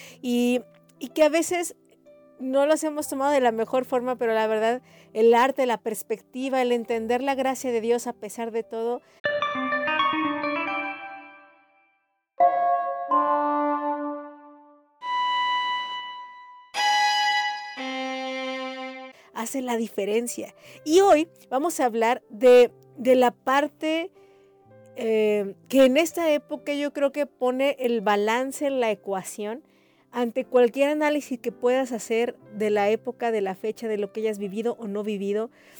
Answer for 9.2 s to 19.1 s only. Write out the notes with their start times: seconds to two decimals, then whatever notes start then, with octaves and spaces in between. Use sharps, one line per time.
9.25 D5
9.42 D6
9.55 C4
9.72 D5
9.87 D#4
9.99 C#6
10.13 D#4
10.25 D4
10.43 D5
10.56 E4
10.67 G5
12.40 C#5 F5
13.11 D4 C6
15.05 B5
16.74 G#5 B5
17.77 C4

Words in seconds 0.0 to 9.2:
Y, y que a veces no los hemos tomado de la mejor forma, pero la verdad, el arte, la perspectiva, el entender la gracia de Dios a pesar de todo,